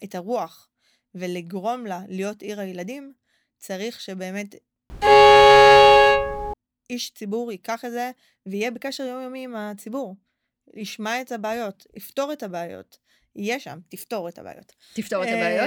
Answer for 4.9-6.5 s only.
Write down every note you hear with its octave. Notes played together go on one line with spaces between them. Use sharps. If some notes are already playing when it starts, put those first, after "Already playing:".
G#4 C#5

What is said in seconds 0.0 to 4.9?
את הרוח ולגרום לה להיות עיר הילדים, צריך שבאמת